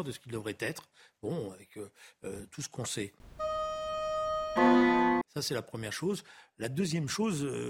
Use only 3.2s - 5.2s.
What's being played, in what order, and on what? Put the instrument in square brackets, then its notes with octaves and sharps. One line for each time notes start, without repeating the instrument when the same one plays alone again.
[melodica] D#5
[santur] F3 C#6 [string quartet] B3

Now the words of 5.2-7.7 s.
Ça, c'est la première chose. La deuxième chose,